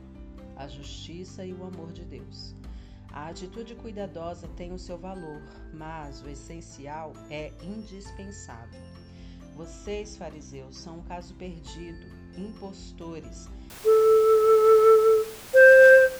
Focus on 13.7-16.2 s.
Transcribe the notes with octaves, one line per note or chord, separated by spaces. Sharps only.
A4
C5